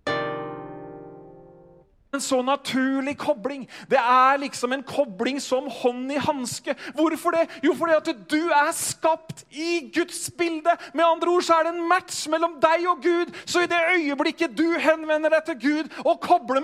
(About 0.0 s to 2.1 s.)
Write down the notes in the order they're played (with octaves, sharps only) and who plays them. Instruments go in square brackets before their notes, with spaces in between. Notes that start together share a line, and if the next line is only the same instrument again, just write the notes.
[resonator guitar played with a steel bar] C3 D#3 F3 [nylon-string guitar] D4 G4 A#4 [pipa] D5